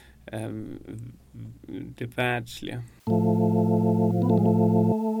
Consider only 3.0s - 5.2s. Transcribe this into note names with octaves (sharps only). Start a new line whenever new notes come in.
A2 F3 A3
B3
A3
G#3
A3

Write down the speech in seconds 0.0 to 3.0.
eh, det världsliga.